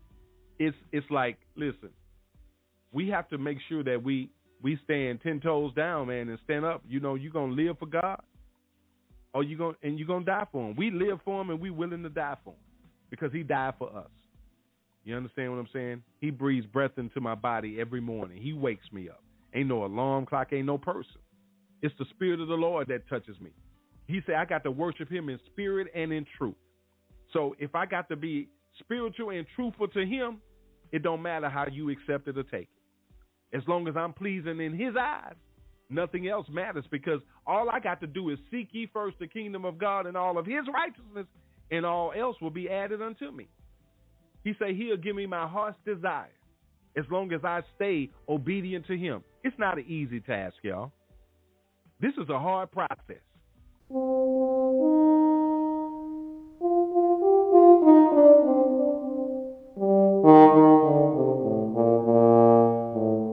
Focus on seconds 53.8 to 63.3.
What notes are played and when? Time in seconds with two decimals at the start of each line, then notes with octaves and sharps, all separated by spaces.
53.92 C4
54.36 C4
54.82 D#4
56.62 F4
56.92 F4
57.22 G4
57.53 F4
57.82 D#4
58.12 D4
58.43 C4
58.73 D4
59.02 C4
59.78 G3
60.24 D#3
60.53 D#3
60.83 D3
61.14 C3
61.43 A2
61.74 A#2
62.04 A#2
62.94 A2